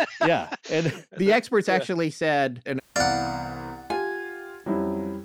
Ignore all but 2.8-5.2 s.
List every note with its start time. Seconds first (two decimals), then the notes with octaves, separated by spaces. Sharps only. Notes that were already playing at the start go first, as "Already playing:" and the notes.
2.96 C2 E3 B3 D5 F5 F#5
3.90 F4 G4 G#5
4.66 F2 F#3 G3 C#4 E4